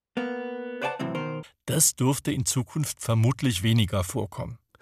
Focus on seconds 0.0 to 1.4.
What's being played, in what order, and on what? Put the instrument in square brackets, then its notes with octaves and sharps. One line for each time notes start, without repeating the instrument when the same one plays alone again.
[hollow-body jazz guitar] A#3 B3
B4 C5 D5 F#5 G5 A5
F#2 A2 C3 E3 C4
B2 D#3 A#4 C5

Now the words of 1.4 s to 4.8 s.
Das dürfte in Zukunft vermutlich weniger vorkommen.